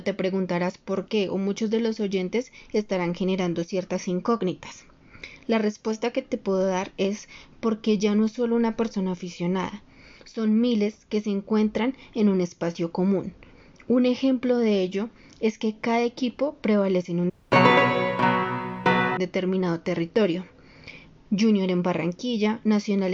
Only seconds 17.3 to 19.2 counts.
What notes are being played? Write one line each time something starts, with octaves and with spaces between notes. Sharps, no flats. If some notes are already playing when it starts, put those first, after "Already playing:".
B2 F#3 C#5
B4
C#5
B2 F#3
B2 F#3 B4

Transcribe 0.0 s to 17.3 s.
te preguntarás por qué, o muchos de los oyentes estarán generando ciertas incógnitas. La respuesta que te puedo dar es porque ya no es solo una persona aficionada, son miles que se encuentran en un espacio común. Un ejemplo de ello es que cada equipo prevalece en un